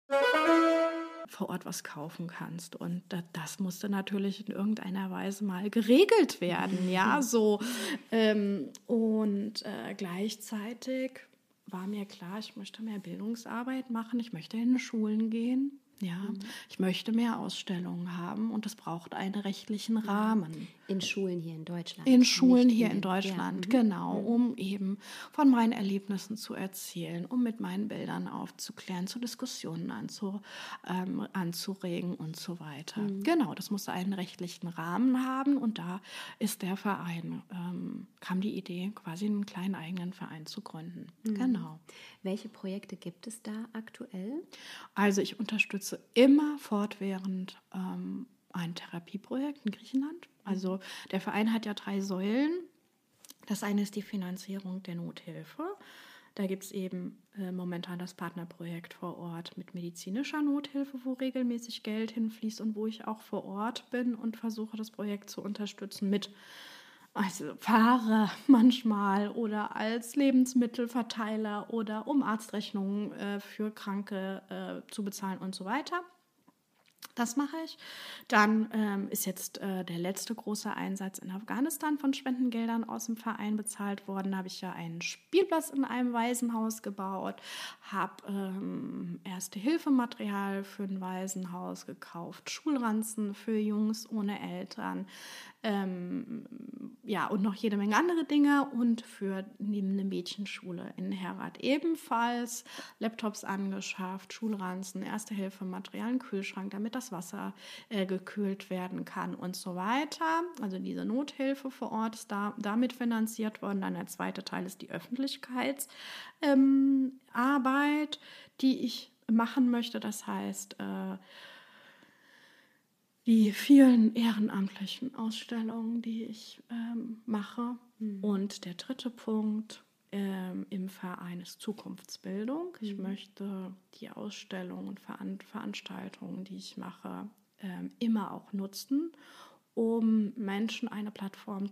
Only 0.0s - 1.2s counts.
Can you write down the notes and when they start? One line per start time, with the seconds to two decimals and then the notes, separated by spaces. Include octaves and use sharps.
0.10 C#4
0.22 B4
0.33 D#4
0.45 E4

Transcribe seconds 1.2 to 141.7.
vor Ort was kaufen kannst. Und da, das musste natürlich in irgendeiner Weise mal geregelt werden, ja, so. Ähm, und äh, gleichzeitig war mir klar, ich möchte mehr Bildungsarbeit machen, ich möchte in Schulen gehen. Ja, ich möchte mehr Ausstellungen haben und es braucht einen rechtlichen Rahmen. In Schulen hier in Deutschland. In Schulen Nicht hier in Deutschland, Ja, mhm. genau, um eben von meinen Erlebnissen zu erzählen, um mit meinen Bildern aufzuklären, zu Diskussionen anzu, ähm, anzuregen und so weiter. Mhm. Genau, das musste einen rechtlichen Rahmen haben und da ist der Verein, ähm, kam die Idee, quasi einen kleinen eigenen Verein zu gründen. Mhm. Genau. Welche Projekte gibt es da aktuell? Also ich unterstütze immer fortwährend ähm, ein Therapieprojekt in Griechenland. Also der Verein hat ja drei Säulen. Das eine ist die Finanzierung der Nothilfe. Da gibt es eben äh, momentan das Partnerprojekt vor Ort mit medizinischer Nothilfe, wo regelmäßig Geld hinfließt und wo ich auch vor Ort bin und versuche, das Projekt zu unterstützen mit also fahre manchmal oder als Lebensmittelverteiler oder um Arztrechnungen äh, für Kranke äh, zu bezahlen und so weiter. Das mache ich. Dann ähm, ist jetzt äh, der letzte große Einsatz in Afghanistan von Spendengeldern aus dem Verein bezahlt worden. Da habe ich ja einen Spielplatz in einem Waisenhaus gebaut, habe ähm, Erste-Hilfematerial für ein Waisenhaus gekauft, Schulranzen für Jungs ohne Eltern, ähm, ja, und noch jede Menge andere Dinge und für neben eine Mädchenschule in Herat ebenfalls Laptops angeschafft, Schulranzen, Erste-Hilfe-Material, Kühlschrank, damit das Wasser äh, gekühlt werden kann und so weiter. Also diese Nothilfe vor Ort ist da, damit finanziert worden. Dann der zweite Teil ist die Öffentlichkeitsarbeit, ähm, die ich machen möchte. Das heißt, äh, die vielen ehrenamtlichen Ausstellungen, die ich ähm, mache. Und der dritte Punkt ähm, im Verein ist Zukunftsbildung. Ich möchte die Ausstellungen und Veran Veranstaltungen, die ich mache, ähm, immer auch nutzen, um Menschen eine Plattform